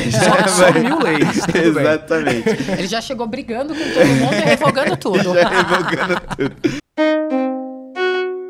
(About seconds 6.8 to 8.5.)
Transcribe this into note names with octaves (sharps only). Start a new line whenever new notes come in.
D#4
C4
F#4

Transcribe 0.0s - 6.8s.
É, já, só, só mil leis. Exatamente. Ele já chegou brigando com todo mundo e revogando tudo. já revogando tudo.